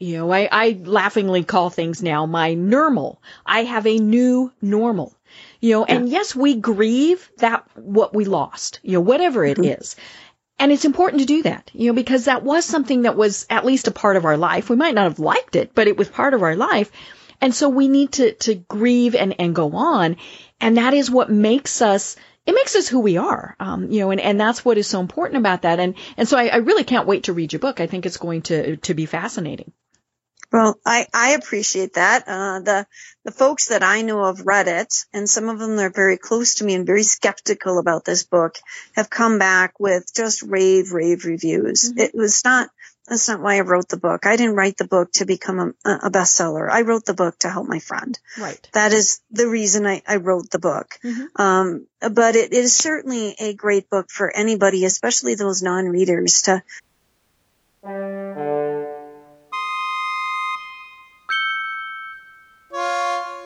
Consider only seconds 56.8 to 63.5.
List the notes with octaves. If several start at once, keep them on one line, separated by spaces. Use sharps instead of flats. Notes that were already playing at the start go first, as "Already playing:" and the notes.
G3
D3
C6 D#6
E6 G6 C#7 G7
F4 C#5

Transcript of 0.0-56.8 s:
You know, I, I laughingly call things now my normal. I have a new normal. You know, and yes, we grieve that what we lost, you know, whatever it mm-hmm. is. And it's important to do that, you know, because that was something that was at least a part of our life. We might not have liked it, but it was part of our life. And so we need to, to grieve and, and go on. And that is what makes us, it makes us who we are. Um, you know, and, and that's what is so important about that. And, and so I, I really can't wait to read your book. I think it's going to, to be fascinating. Well, I, I appreciate that. Uh, the, the folks that I know of read it, and some of them are very close to me and very skeptical about this book, have come back with just rave, rave reviews. Mm-hmm. It was not, that's not why I wrote the book. I didn't write the book to become a, a bestseller. I wrote the book to help my friend. Right. That is the reason I, I wrote the book. Mm-hmm. Um, but it, it is certainly a great book for anybody, especially those non-readers to,